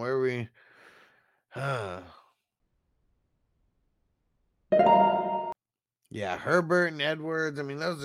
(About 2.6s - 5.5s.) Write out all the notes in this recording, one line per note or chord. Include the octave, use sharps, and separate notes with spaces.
D#5
F5
A#5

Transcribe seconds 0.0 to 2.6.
where we? Uh,